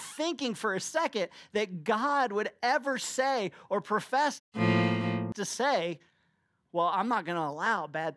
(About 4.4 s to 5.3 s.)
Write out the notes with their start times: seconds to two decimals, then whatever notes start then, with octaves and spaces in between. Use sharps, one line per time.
4.56 A2 F3 A#3